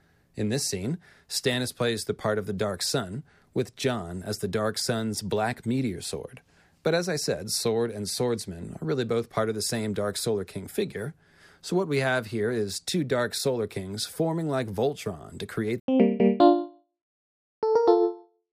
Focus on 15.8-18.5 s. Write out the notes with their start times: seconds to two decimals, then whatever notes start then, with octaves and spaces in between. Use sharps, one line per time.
15.88 C4
16.00 G3 A#3
16.20 G3 A#3
16.40 D4 F4
17.63 A4
17.75 A#4
17.87 F4 A4